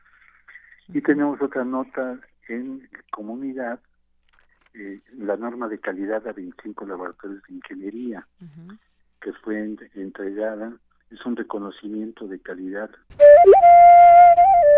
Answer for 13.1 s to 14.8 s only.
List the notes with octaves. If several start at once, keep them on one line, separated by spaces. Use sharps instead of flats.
D5
F5
G4
G5
F5
F5
G5
F5
D5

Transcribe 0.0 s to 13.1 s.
Y tenemos otra nota en comunidad, eh, la norma de calidad a 25 laboratorios de ingeniería, que fue entregada es un reconocimiento de calidad